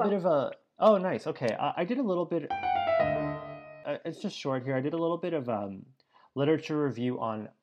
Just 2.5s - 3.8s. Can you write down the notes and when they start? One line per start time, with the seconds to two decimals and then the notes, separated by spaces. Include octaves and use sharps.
2.50 G5
2.63 F#5
2.75 F5
2.87 E5
2.99 D2 D#5
3.16 D3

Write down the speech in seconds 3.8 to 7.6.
Uh, it's just short here. I did a little bit of um, literature review on.